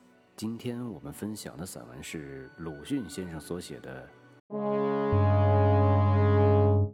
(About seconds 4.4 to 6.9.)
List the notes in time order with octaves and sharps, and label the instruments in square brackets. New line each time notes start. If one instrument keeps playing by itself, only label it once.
[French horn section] C#3 G#3
[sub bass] G2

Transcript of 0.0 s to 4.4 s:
今天我们分享的散文是鲁迅先生所写的